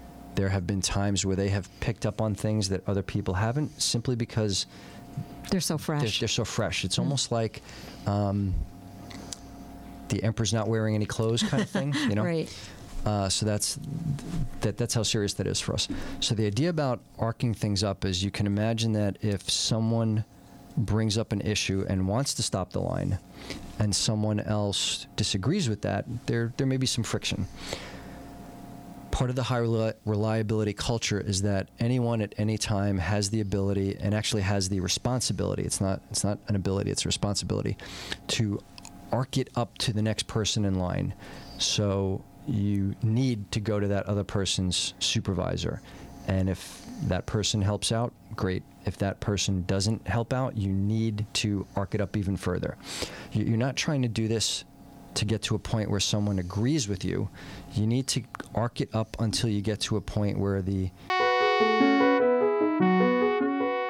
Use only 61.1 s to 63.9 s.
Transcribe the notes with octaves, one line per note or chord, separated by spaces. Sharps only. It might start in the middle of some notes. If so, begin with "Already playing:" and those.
Already playing: F#4
B4
G#4
A3
C#4
B4
B3 E4
G#4
D#4
F#3 F#4
B3
G#4
C#4 F#4
B4